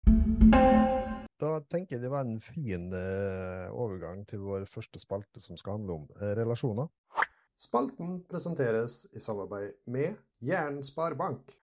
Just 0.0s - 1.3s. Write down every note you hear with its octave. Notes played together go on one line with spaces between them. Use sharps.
A3
A3
C4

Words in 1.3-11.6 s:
Da tenker jeg det var en fin overgang til vår første spalte som skal handle om relasjoner. Spalten presenteres i samarbeid med Jæren Sparebank.